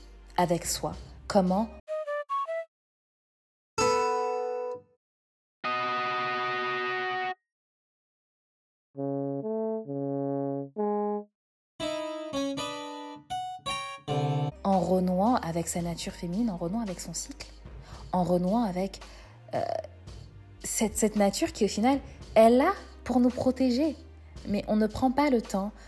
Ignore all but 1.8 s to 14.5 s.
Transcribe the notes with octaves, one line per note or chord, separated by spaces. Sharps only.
D#5
D5
C#6
E5
B3 A4
F#4 D#5
C#3
A3
C#3
G#3
D#4 E4
C#4 G#5
D4 B4 D#5
F#5
C#5 G5 A#5
C2 D3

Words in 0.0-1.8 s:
avec soi. Comment?